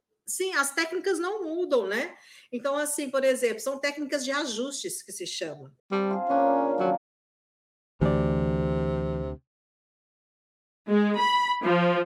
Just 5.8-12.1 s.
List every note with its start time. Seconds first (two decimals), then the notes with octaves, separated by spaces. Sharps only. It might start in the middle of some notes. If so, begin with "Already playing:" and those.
5.91 G3 C4 A5
6.11 F4 G#4
6.29 C#3 A#3 C#4 D4
6.79 D#3 F3 F#3
8.01 D2 C3 E3 D5
10.89 G#3
11.18 B5
11.64 F3